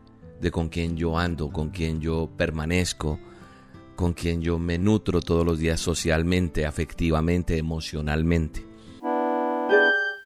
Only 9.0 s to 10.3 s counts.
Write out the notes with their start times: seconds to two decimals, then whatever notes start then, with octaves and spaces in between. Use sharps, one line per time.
9.03 B3 D4 E4
9.69 G4 G#4 D5 G6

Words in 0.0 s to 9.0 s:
de con quien yo ando, con quien yo permanezco, con quien yo me nutro todos los días socialmente, afectivamente, emocionalmente.